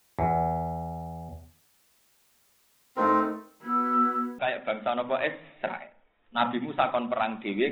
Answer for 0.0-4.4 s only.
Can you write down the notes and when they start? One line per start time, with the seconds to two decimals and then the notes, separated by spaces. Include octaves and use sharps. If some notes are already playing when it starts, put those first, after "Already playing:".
0.19 E2
2.97 A3 C4 D#4 A#4
3.62 B3 F#4 E6 G#6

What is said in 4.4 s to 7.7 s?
kayak bangsa nopo Israel. Nabi Musa kon perang dewi